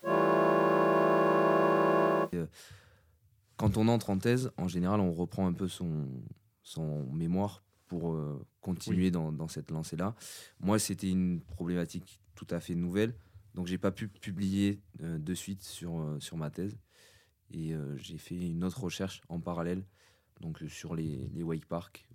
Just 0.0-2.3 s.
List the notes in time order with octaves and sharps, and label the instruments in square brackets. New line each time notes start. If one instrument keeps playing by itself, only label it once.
[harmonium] E3 G3 A3 F4 C#5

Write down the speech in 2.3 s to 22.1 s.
euh, quand on entre en thèse, en général, on reprend un peu son, son mémoire pour euh, continuer dans, dans cette lancée-là. Moi, c'était une problématique tout à fait nouvelle. Donc, j'ai pas pu publier euh, de suite sur, euh, sur ma thèse. Et euh, j'ai fait une autre recherche en parallèle, donc euh, sur les, les wake parks.